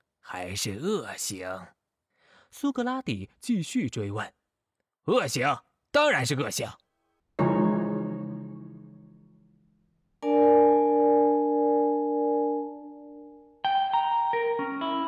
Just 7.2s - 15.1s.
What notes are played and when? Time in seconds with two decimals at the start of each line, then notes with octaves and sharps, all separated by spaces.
7.39 C#3 E3 F3 G#3 D#4 C#5
10.23 D4 A#4 D5 G#5 A5
13.65 G5
13.94 A#5
14.33 A#4
14.59 C#4
14.81 E4